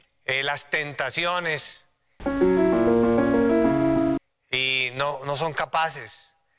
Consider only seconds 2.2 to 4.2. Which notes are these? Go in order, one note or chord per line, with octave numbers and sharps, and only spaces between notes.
C#4
F#3
E4
A#2
A#3
A#2
C#4
A#3
E4
C#3
E4
C#3